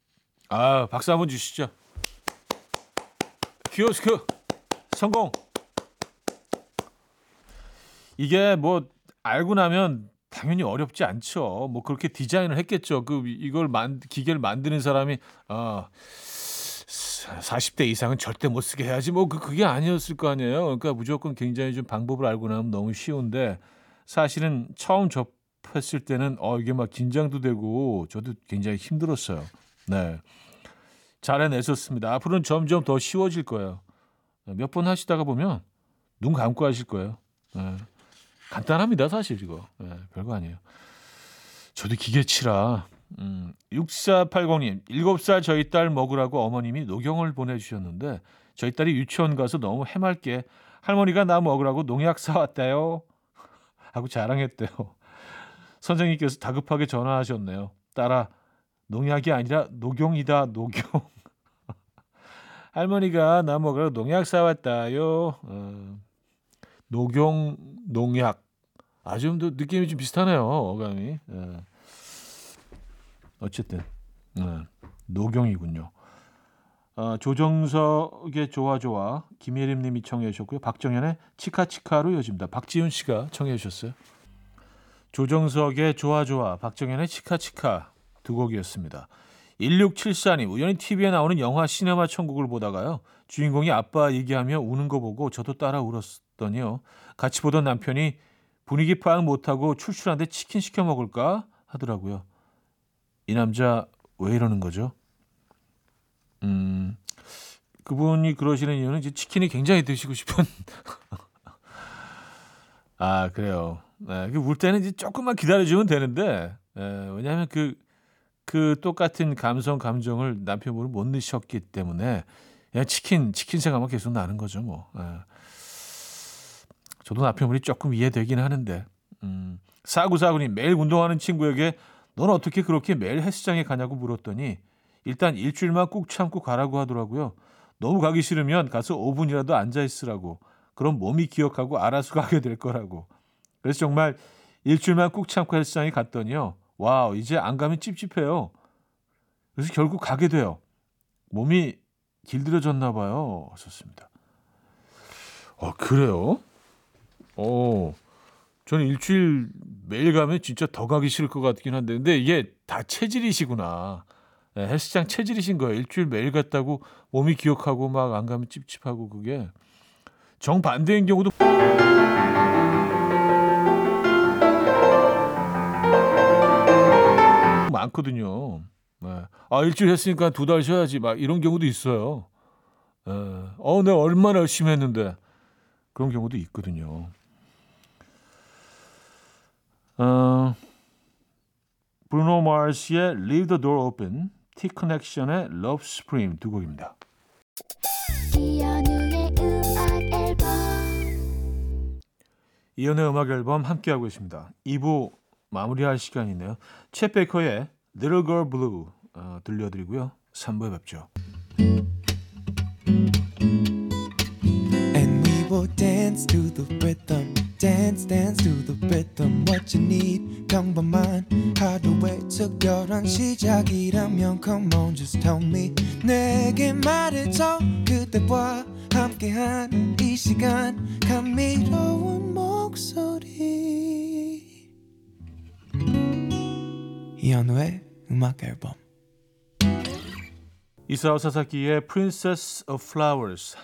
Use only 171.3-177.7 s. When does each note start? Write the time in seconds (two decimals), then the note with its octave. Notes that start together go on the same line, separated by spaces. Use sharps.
171.40 A3 G4
171.59 A#2
171.78 A#2 F4
171.97 A3
172.16 G2
172.35 G2
172.54 E3
172.73 G2
172.91 F3
173.11 F3
173.29 F3
173.48 F3
173.66 A3 G4
173.85 A3
174.04 A3 F4
174.23 G2
174.41 A3 E4
174.61 A2
174.67 C5
174.75 A#4
174.80 F3 C5
174.92 D5
174.98 A2
175.16 D3
175.36 F2
175.54 F2
175.74 F2
175.83 A#4
175.92 A3 C5
176.11 A2
176.17 C5
176.30 F3
176.42 D5
176.49 A2
176.67 E3 C5
176.87 G2
176.92 A#4
177.05 G2
177.18 A4
177.24 G2
177.43 F2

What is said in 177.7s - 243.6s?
많거든요. 네. 아, 일주일 했으니까 두달 쉬어야지. 막 이런 경우도 있어요. 네. 어, 내가 얼마나 열심히 했는데. 그런 경우도 있거든요. 어, 브루노 마르시의 Leave the Door Open, T 커넥션의 Love Supreme 두 곡입니다. 이연우의 음악 앨범 이연우의 음악 앨범 함께하고 있습니다. 2부 마무리할 시간이네요. 챗 베이커의 Little Girl Blue 어, 들려드리고요. 3부에 뵙죠. And will dance to the rhythm dance dance to the rhythm what you need 평범한 하루의 특별한 시작이라면 come on just tell me 내게 말해줘 그대와 함께한 이 시간 감미로운 목소리 이현우의 음악 앨범 이사오 사사키의 Princess of Flowers